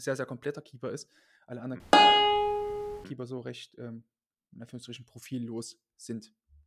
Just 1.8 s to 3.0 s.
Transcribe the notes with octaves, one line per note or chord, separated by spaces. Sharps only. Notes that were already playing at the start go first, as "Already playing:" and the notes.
G#4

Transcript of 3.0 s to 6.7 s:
Keeper so recht, ähm, in Anführungsstrichen profillos sind.